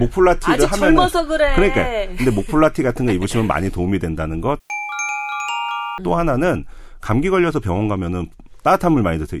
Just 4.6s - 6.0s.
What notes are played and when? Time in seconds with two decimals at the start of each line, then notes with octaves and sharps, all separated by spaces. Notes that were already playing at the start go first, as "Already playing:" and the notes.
4.70 G#5 D7
4.89 D6 F6
4.99 D7
5.09 G#5 D#7
5.29 D6 F6
5.40 D#7
5.48 A#5 F7
5.69 D6 F6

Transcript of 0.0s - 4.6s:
목폴라티를 아직 하면은 젊어서 그래. 그러니까 근데 목폴라티 같은 거 입으시면 많이 도움이 된다는 것.